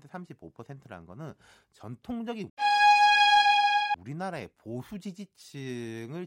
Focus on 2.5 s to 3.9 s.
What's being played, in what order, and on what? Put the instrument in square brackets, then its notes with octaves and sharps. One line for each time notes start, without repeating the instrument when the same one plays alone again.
[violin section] G#5